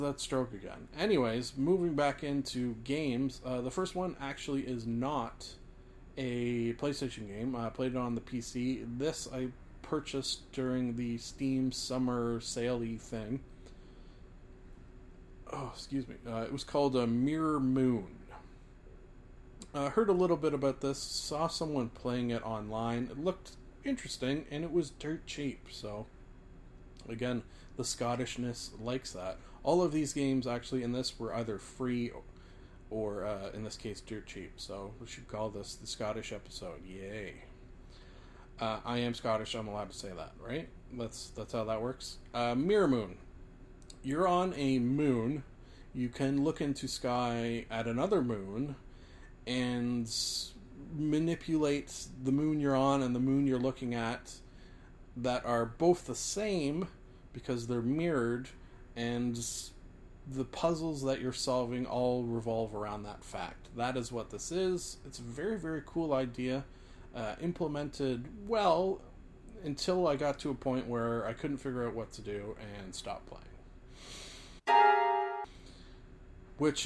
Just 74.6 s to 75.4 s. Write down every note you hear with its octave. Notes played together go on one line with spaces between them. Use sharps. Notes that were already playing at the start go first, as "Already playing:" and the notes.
G4 G#4 F5 A#5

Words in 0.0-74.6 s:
that stroke again. Anyways, moving back into games, uh, the first one actually is not a PlayStation game. I played it on the PC. This I purchased during the Steam summer saley thing. Oh, excuse me. Uh, it was called a Mirror Moon. I uh, heard a little bit about this. Saw someone playing it online. It looked interesting, and it was dirt cheap. So Again, the Scottishness likes that. All of these games, actually, in this were either free or, or uh, in this case, dirt cheap. So we should call this the Scottish episode. Yay! Uh, I am Scottish. I'm allowed to say that, right? That's that's how that works. Uh, Mirror Moon. You're on a moon. You can look into sky at another moon and manipulate the moon you're on and the moon you're looking at that are both the same because they're mirrored and the puzzles that you're solving all revolve around that fact. That is what this is. It's a very, very cool idea. Uh, implemented well until I got to a point where I couldn't figure out what to do and stopped playing.